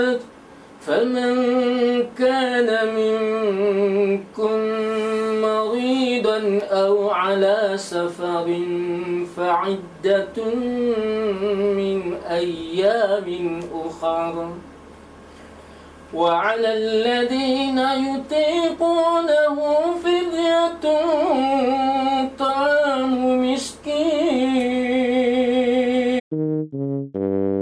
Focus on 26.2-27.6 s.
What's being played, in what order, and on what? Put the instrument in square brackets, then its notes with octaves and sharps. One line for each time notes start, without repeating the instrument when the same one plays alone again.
[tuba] D#3
C#3
G2